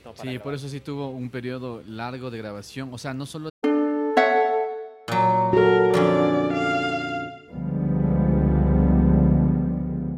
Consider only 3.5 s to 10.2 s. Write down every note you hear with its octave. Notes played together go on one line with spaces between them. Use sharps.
D4 A4
C#5 E5 F#5
A#2 F#3
F#4 A4 A#4
F2 D3 C#4 D5
F5
C#2 D3 F3 G3 G#3 B3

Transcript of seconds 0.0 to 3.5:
¿no? Para Sí, por eso sí tuvo un periodo largo de grabación, o sea, no solo